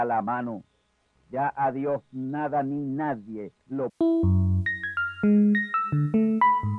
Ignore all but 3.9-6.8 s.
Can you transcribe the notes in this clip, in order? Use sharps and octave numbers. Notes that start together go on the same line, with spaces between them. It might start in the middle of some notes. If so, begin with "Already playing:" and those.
E4
F#2
A#6
G#6
F6
G#3
A#6
E6
D3
A3
B5
G#2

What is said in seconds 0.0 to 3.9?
a la mano. Ya a Dios nada ni nadie lo